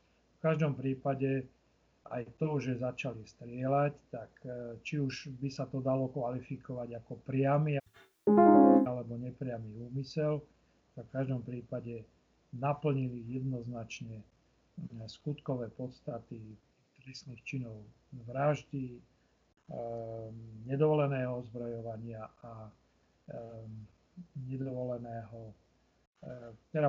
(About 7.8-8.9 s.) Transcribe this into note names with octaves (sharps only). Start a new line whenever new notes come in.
G#3
F4
D#4
C#4
C4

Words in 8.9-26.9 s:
alebo nepriamy úmysel, tak v každom prípade naplnili jednoznačne e, skutkové podstaty trestných činov vraždy, e, nedovoleného ozbrojovania a nedovoleného, teda